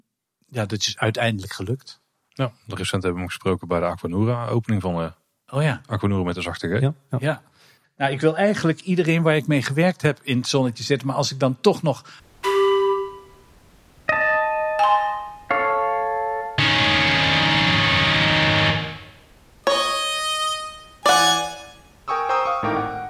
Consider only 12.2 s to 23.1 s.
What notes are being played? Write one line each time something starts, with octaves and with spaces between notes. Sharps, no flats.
G4 B5
D#5 A5
G#5 C6
A4 C#5 F5
D#3 C#4
C#5 D#5
E3 D5 F#5 G#5
A#4 G5 G#5 C#6 D#6 E6
C5 G5 A#5 C#6 D#6 E6
F5 C#6 D#6 E6
G#1 A2 D#4 A#4 G5 D6
F#5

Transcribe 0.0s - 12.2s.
ja, dat is uiteindelijk gelukt. Ja, recent hebben we hem gesproken bij de Aquanura opening van de Oh ja, Aquanura met de zachte G. Ja, ja. ja. Nou, ik wil eigenlijk iedereen waar ik mee gewerkt heb in het zonnetje zetten. Maar als ik dan toch nog